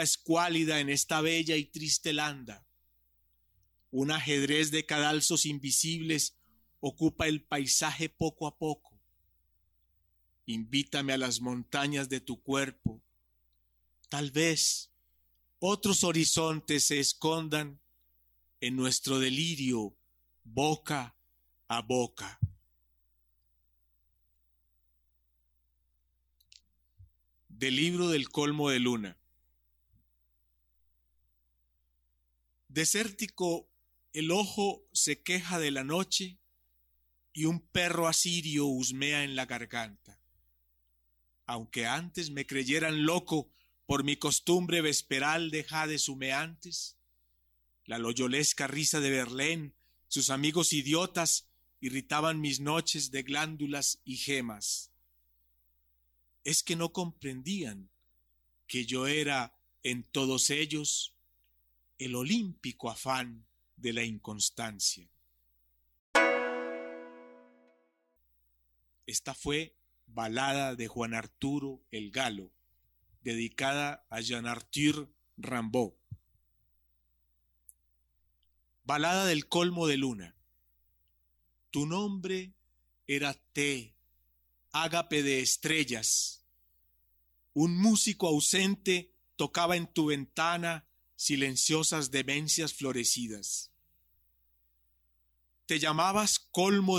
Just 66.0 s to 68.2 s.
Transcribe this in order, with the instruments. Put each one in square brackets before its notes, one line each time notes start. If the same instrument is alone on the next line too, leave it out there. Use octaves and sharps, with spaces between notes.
[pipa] B3 E4 B4 C#5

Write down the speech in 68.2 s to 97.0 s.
Esta fue balada de Juan Arturo el Galo, dedicada a Jean Arthur. Balada del colmo de luna. Tu nombre era T, ágape de estrellas. Un músico ausente tocaba en tu ventana silenciosas demencias florecidas. Te llamabas colmo